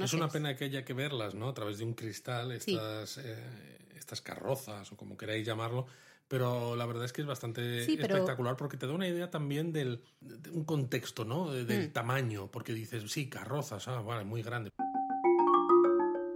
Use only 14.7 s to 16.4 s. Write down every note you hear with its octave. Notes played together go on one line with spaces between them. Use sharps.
C#4
C#4
C#4
F4 G5
D4 A#5
C#6
D4 D6
F4 D#6
C#5 E6
D#4
C#5